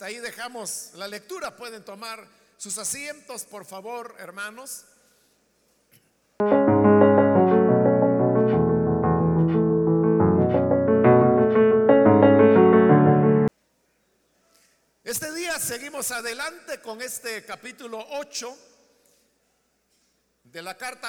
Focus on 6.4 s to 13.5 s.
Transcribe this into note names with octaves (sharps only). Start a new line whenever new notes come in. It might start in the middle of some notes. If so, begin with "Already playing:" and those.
Already playing: G#3
C#4
G#2
G#3
C#4
C#4
F#3
A3
B2
C#4
C#4
B2
A3
E2
A3
E2
E2
E2
E3
A3
A3
E3
A3
F#2
B2
C#4
C#4
A3
B2
B2
A3
A3
A3
C#4
G#2
C#4
A3
F#3
A3
D3
D3
A3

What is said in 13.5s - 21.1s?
Este día seguimos adelante con este capítulo 8 de la carta